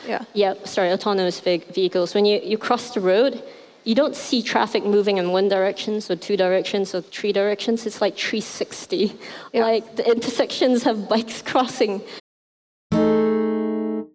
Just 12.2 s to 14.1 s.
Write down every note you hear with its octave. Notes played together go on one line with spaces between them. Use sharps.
A3 D#4 G#4